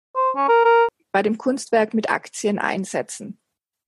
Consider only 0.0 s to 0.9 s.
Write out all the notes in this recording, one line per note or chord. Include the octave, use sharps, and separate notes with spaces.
C5
C#4
A#4
A#4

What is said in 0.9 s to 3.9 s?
bei dem Kunstwerk mit Aktien einsetzen.